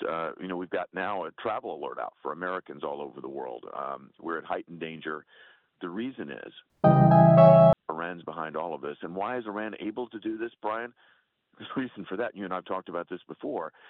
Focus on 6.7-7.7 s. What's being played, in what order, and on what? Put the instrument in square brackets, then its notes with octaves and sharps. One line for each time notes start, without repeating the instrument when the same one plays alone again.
[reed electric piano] C#2 C#3 E3 G3 D#5 G5
E5 G#5
C#5 E5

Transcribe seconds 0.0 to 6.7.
Uh, you know, we've got now a travel alert out for Americans all over the world. Um, we're at heightened danger. The reason is